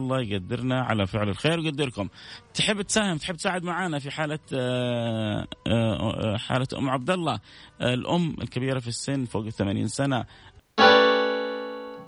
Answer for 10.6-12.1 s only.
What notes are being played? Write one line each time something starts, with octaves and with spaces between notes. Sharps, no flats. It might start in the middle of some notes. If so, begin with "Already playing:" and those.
A3 C#4 G4 B4 D5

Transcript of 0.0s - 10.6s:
الله يقدرنا على فعل الخير ويقدركم. تحب تساهم؟ تحب تساعد معنا في حالة آه، آه، حالة أم عبد الله؟ الأم الكبيرة في السن فوق ال 80 سنه